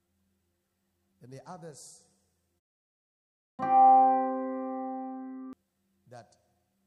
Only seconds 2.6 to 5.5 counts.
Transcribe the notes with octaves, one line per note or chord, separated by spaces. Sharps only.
C4 G4